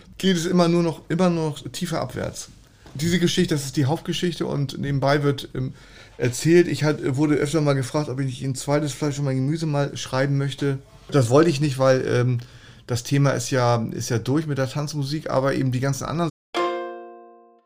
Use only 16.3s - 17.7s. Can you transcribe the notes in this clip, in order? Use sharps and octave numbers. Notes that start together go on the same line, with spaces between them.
A#3 F4 C5